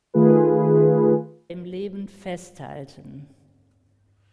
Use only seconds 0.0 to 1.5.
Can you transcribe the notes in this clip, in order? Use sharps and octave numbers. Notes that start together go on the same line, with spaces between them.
D#3 A3 F4 G#4 B4